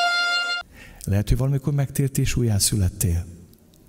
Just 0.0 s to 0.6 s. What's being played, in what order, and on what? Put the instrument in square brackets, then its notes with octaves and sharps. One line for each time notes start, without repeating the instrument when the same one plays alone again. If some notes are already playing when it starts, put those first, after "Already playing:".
Already playing: [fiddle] F5